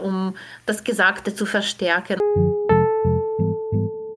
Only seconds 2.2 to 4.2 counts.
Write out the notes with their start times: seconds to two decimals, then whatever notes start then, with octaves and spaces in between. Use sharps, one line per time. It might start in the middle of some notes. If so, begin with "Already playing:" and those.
Already playing: G#4
2.36 F#2 D3 F3
2.69 F2 C3 F3 G#3 A4
3.04 F2 C3 F3 G#3
3.39 G#2 E3 G3 B3
3.72 G#2 E3 G3 B3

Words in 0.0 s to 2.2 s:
um das Gesagte zu verstärken